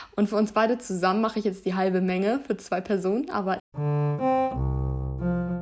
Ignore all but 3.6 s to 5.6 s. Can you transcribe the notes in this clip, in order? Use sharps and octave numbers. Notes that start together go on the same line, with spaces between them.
D3
C4
C2
F3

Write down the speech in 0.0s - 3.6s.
Und für uns beide zusammen mache ich jetzt die halbe Menge für zwei Personen, aber